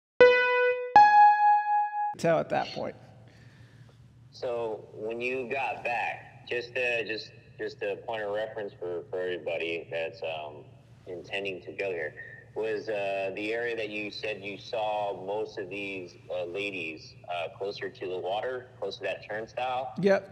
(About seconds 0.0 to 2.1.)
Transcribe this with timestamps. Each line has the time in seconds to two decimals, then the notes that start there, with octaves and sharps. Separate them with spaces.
0.21 B4
0.96 G#5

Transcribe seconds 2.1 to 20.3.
tell at that point. So when you got back, just uh, just just a point of reference for, for everybody that's um, intending to go here, was uh, the area that you said you saw most of these uh, ladies uh, closer to the water, close to that turnstile. Yep,